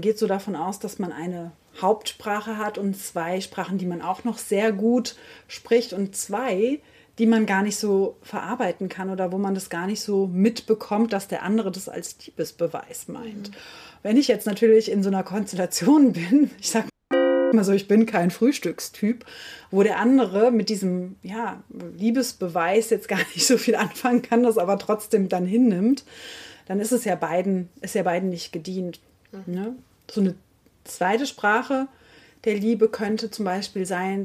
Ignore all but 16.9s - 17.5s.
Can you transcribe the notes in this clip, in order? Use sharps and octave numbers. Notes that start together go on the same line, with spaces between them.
C#4 F4 C5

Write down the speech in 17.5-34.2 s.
mal so, ich bin kein Frühstückstyp, wo der andere mit diesem ja, Liebesbeweis jetzt gar nicht so viel anfangen kann, das aber trotzdem dann hinnimmt, dann ist es ja beiden, ist ja beiden nicht gedient. Mhm. Ne? So eine zweite Sprache, der Liebe könnte zum Beispiel sein,